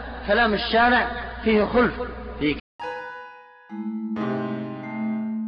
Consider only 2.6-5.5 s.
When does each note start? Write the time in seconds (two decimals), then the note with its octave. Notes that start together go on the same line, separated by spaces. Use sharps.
2.80 B4 G#5 A#5
3.69 G#3 A3 E4
4.16 G#2 C3
4.83 A3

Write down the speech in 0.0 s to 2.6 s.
كلام الشارع فيه خلف فيه